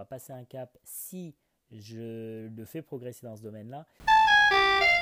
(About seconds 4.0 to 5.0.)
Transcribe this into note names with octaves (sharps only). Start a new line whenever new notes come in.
A5
G#5
G4
F5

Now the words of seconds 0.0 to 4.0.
passer un cap si je le fais progresser dans ce domaine-là.